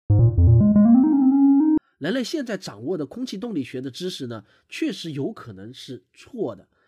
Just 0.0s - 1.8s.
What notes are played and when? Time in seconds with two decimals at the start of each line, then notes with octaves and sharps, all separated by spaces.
0.10 G#2
0.19 A#2
0.38 F2
0.47 A#2
0.61 G#3
0.76 G#3
0.85 A#3
0.95 C4
1.04 D#4
1.13 C#4
1.22 C4
1.32 C#4
1.60 D#4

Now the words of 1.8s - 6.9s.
人类现在掌握的空气动力学的知识呢，确实有可能是错的，